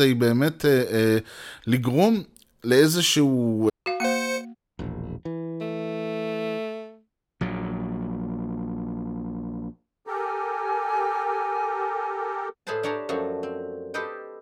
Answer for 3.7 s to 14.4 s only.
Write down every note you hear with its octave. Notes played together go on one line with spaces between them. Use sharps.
F#4 F5
A#3 C5 F5 C#7
E1 A#1
E3
A3
A#1 A#2 F#3
G4 A4 A#4 G#5
A2 E4 G#4 B4 C5 A5
D4 G4 C#5 A5 A#5 C6
F#2 F3 A3 F#4
C4
G4 A4 B4 C5 D#5 G5